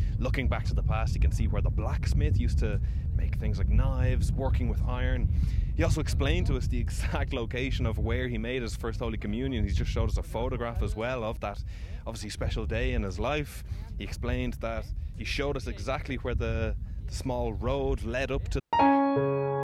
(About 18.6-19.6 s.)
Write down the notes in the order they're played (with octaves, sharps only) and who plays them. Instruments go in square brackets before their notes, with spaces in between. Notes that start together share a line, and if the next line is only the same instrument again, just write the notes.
[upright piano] A#5
C#4 G#5
C#3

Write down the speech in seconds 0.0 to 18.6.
Looking back to the past he can see where the blacksmith used to make things like knives working with iron. He also explained to us the exact location of where he made his first holy communion. He just showed us a photograph as well of that obviously special day in his life. He explained that he showed us exactly where the the small road led up to